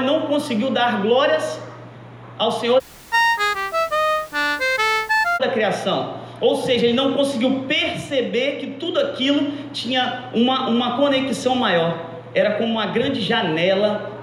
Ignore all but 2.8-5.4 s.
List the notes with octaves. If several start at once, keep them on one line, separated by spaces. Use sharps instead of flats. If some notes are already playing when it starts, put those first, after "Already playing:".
A#5
G#4
G4
E5
D#5
D4
C5
A4
A5
F5